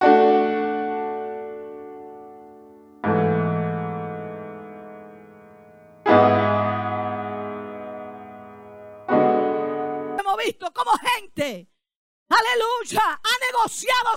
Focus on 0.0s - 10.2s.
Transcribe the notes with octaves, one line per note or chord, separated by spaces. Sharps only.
A3 D4 F#4
G#2 E3 A3
G#2 G#3 B3 E4 G#4
D3 G#3 B3 F#4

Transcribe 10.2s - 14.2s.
hemos visto como gente, aleluya, ha negociado